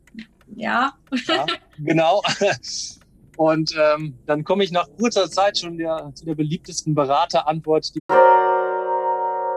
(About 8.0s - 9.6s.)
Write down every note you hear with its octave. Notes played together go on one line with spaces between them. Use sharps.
F#3 A#4 C5 D5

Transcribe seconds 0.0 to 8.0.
Ja. ja genau. Und ähm, dann komme ich nach kurzer Zeit schon der, zu der beliebtesten Beraterantwort, die